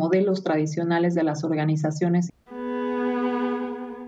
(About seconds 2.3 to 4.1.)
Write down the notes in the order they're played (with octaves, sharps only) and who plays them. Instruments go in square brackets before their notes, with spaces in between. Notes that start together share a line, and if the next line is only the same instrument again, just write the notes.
[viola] B3 G#4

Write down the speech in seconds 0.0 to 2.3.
modelos tradicionales de las organizaciones